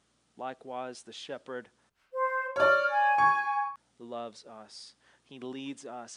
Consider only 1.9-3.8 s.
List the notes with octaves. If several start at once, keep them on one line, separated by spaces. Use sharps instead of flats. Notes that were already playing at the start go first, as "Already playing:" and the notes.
C5
C#5 D5 F6
G#5
C#6